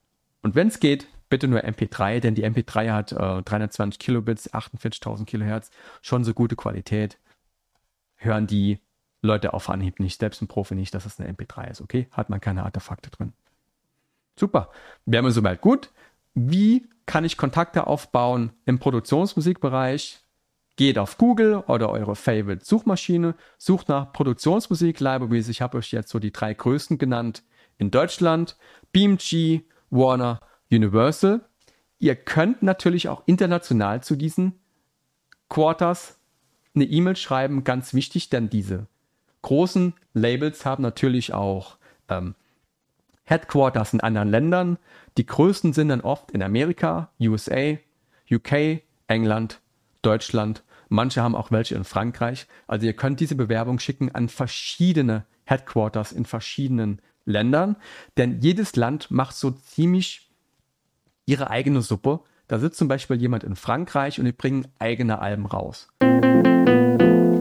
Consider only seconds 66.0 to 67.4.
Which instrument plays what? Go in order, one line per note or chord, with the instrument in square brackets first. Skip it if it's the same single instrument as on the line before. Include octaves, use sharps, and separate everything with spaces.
[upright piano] A#2 [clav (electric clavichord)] C4
[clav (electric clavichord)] C4
[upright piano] F3 A3
[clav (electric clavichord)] C4
[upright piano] A#2 [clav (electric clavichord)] B3
[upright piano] F3 A3 [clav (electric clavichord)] B3